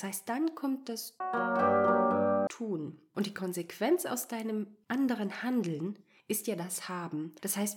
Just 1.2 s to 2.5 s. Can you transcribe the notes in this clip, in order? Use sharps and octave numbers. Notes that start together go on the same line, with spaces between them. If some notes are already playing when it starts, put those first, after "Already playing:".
Already playing: F#4
F#3 A#3
G2 F#4 G4
F#3 A#3
G2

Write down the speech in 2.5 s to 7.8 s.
Tun. Und die Konsequenz aus deinem anderen Handeln ist ja das Haben. Das heißt,